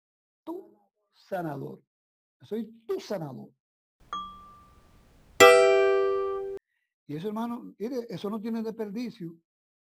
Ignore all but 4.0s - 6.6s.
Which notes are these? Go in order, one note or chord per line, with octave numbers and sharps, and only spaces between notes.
D6
G4 B4 E5